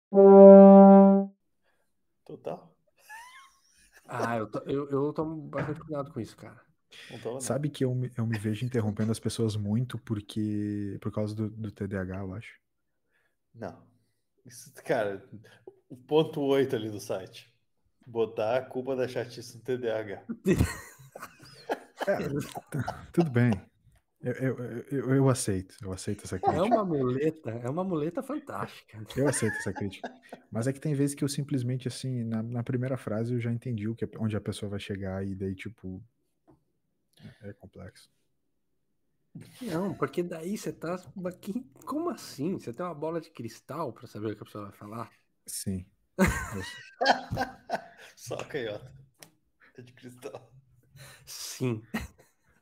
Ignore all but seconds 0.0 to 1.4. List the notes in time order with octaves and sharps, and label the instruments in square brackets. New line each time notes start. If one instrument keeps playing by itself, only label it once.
[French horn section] G3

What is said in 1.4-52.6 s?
Total. Ah, eu, tô, eu, eu tomo bastante cuidado com isso, cara. Sabe que eu me, eu me vejo interrompendo as pessoas muito porque por causa do, do TDAH, eu acho. Não. Isso, cara, o ponto 8 ali do site. Botar a culpa da chatice no TDAH. É, tudo bem. Eu, eu, eu, eu, aceito, eu aceito essa crítica. É uma muleta, é uma muleta fantástica. Eu aceito essa crítica. Mas é que tem vezes que eu simplesmente, assim, na, na primeira frase eu já entendi o que, onde a pessoa vai chegar e daí, tipo, é complexo. Não, porque daí você tá. Como assim? Você tem uma bola de cristal para saber o que a pessoa vai falar? Sim. Só canhota. É de cristal. Sim.